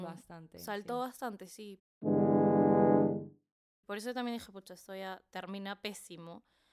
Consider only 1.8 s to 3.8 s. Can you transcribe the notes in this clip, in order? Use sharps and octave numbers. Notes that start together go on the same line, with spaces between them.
G2 D3 E3 G#3 B3